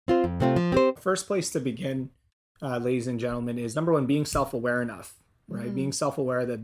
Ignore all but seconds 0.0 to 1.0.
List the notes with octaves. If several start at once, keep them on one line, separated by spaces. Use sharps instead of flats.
C4 F4 C5
F2
C3 A3 C4 F4
F3
C4 G4 C5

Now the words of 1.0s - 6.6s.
first place to begin, uh, ladies and gentlemen, is number one being self-aware enough, right? Mhm. Being self-aware that